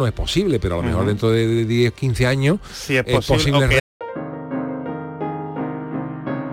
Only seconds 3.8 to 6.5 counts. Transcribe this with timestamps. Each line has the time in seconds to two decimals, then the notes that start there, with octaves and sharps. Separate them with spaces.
4.01 A#4
4.08 C5
4.15 F2 C3 D#3 C#5
4.33 A#4
4.51 F2 C3 D#3 C#5
4.68 C5
4.85 F2 D#3 A#4
5.21 F2 D#3 G#4
5.56 C2 C3 D#3 A#4
5.91 C2 C3 D#3
6.26 C#2 C3 D#3 C#5